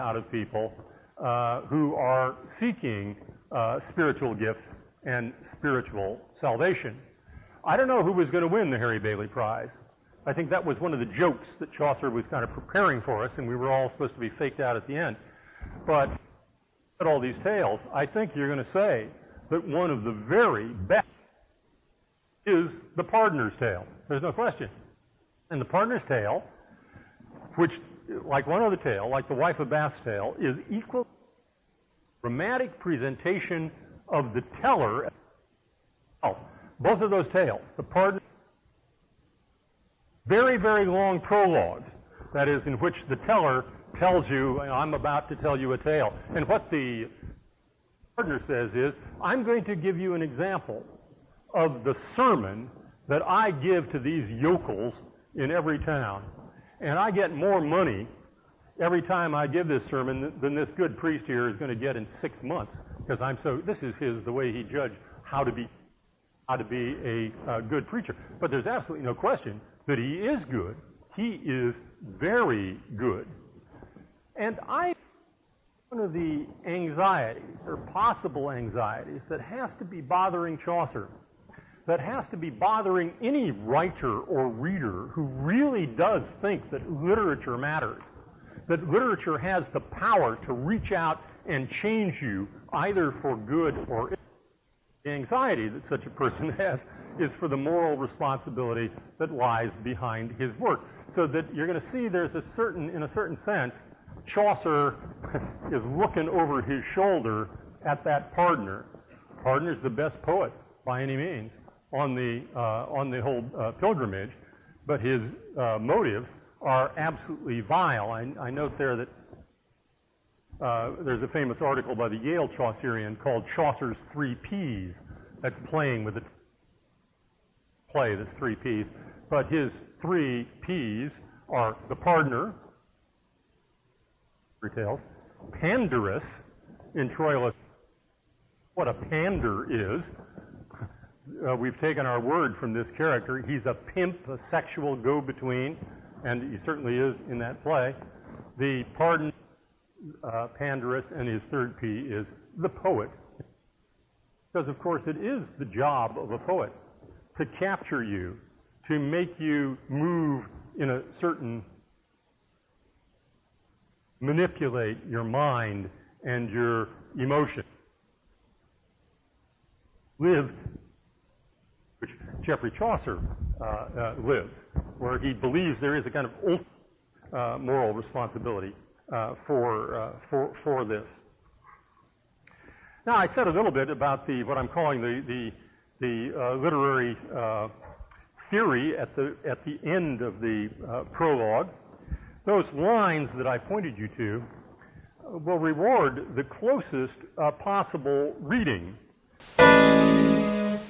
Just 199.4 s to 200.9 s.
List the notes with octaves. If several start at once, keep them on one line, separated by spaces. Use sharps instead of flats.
A1 G#3 D4 B4